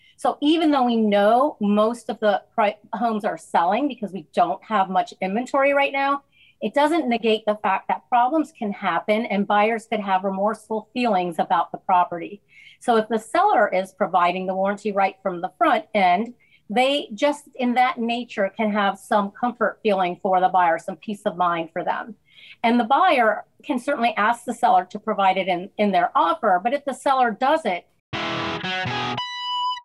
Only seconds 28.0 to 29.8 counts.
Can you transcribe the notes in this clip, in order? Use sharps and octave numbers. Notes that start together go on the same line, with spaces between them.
E3 G#3
F#3
B2 G#4
B5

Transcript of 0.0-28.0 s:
So even though we know most of the homes are selling because we don't have much inventory right now, it doesn't negate the fact that problems can happen and buyers could have remorseful feelings about the property. So if the seller is providing the warranty right from the front end, they just in that nature can have some comfort feeling for the buyer, some peace of mind for them. And the buyer can certainly ask the seller to provide it in, in their offer, but if the seller doesn't,